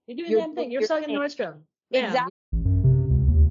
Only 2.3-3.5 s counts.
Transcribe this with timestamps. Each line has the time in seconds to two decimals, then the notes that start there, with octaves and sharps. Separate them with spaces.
2.52 A1
2.65 F#2
2.84 C3
3.10 C#2
3.28 D#2